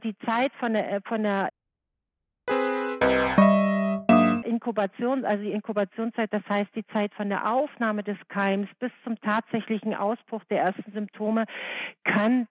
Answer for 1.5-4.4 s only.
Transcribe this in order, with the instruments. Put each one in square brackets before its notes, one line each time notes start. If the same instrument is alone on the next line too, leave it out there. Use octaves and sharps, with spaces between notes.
[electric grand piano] C4 G#4 B4
[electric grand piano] C2 C3 [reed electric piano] B4 D#5
[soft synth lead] G3 [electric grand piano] D#5 E5 [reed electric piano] C#6
[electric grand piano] G#2 E5 E7 [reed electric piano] F#3 D4 D#6 [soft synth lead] A#3